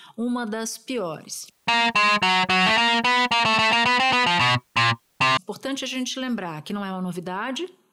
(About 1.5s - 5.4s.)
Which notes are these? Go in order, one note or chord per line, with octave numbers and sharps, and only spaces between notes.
A#3
G#3
F#3
F#3
A3
A#3
B3
A#3
A3
A3
A#3
B3
C4
B3
F3
B2
A#2
C3